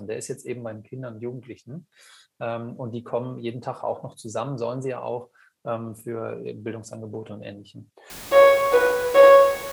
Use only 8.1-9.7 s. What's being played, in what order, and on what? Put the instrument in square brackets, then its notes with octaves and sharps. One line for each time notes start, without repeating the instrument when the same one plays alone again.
[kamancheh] C#5
B4
C#5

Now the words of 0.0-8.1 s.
Und der ist jetzt eben bei den Kindern und Jugendlichen. Ähm, und die kommen jeden Tag auch noch zusammen, sollen sie ja auch ähm, für Bildungsangebote und Ähnlichem.